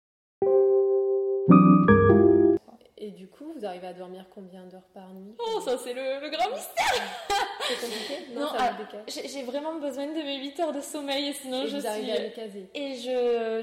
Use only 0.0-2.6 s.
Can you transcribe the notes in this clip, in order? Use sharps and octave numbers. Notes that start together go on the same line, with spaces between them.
G4 C5
E3 F#3 C4 D4 D6 D#6
C#2 G2 G#3 A#4 D6 G#6
E4 F4 G4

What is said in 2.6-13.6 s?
Quoi. Et du coup, vous arrivez à dormir combien d'heures par nuit? Oh, ça, c'est le, grand mystère C'est compliqué? Non, ah, j'ai vraiment besoin de mes 8 heures de sommeil, sinon et je vous suis... à les caser Et je...